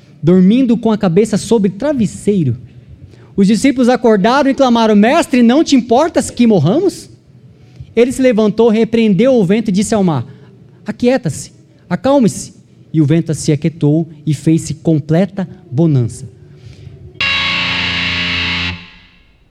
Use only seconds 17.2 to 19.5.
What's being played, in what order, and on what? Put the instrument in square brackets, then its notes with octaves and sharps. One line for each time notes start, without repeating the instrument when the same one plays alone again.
[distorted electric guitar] F2 C#5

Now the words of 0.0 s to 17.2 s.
dormindo com a cabeça sobre travesseiro. Os discípulos acordaram e clamaram: Mestre, não te importas que morramos? Ele se levantou, repreendeu o vento e disse ao mar: Aquieta-se, acalme-se. E o vento se aquietou e fez-se completa bonança